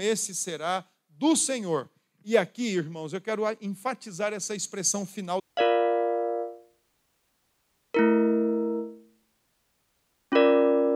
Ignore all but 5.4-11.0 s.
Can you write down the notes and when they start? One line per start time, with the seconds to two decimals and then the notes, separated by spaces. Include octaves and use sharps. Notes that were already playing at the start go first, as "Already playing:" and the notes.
5.57 F4 A#4 D5 F5
7.94 A3 E4 A#4
10.32 C#4 F4 A#4 D5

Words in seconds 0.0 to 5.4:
esse será do Senhor. E aqui, irmãos, eu quero enfatizar essa expressão final